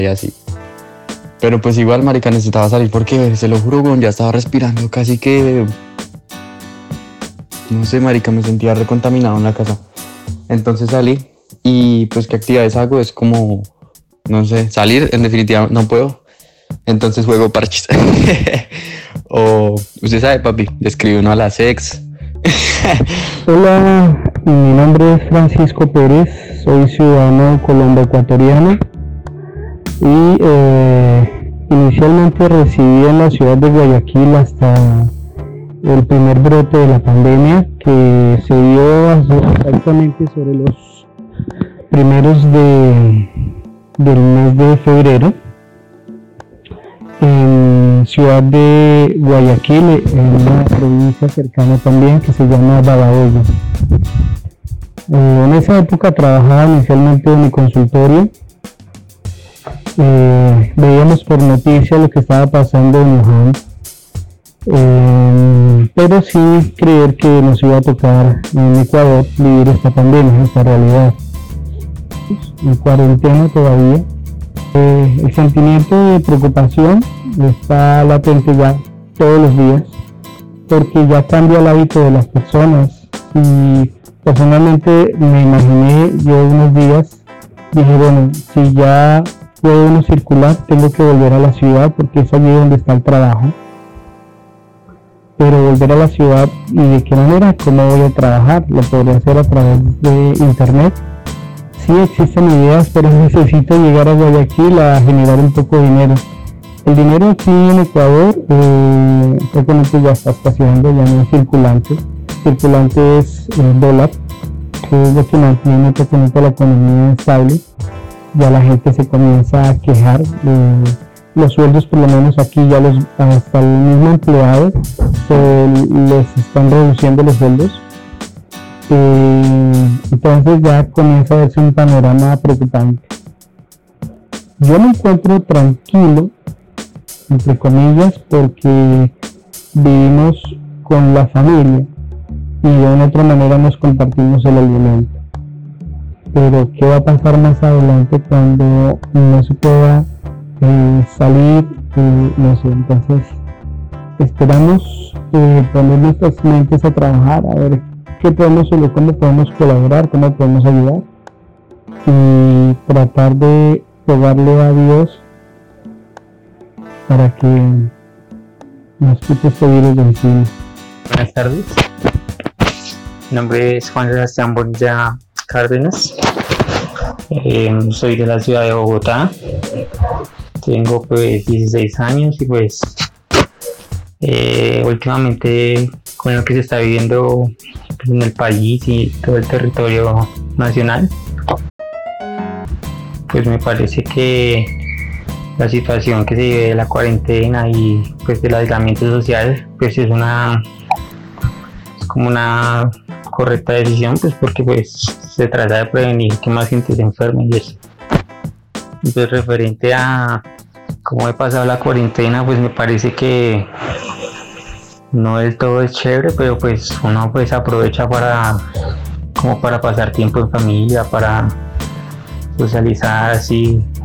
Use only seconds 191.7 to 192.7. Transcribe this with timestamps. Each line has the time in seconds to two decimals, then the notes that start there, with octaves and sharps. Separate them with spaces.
191.79 D#5
191.93 E5
192.06 F5
192.20 G#3 F#5
192.38 F#2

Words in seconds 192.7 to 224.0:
pues me parece que la situación que se vive de la cuarentena y pues del aislamiento social, pues es una es como una correcta decisión, pues porque pues se trata de prevenir que más gente se enferme y eso. Entonces referente a cómo he pasado la cuarentena, pues me parece que no del todo es chévere, pero pues uno pues aprovecha para como para pasar tiempo en familia, para socializar así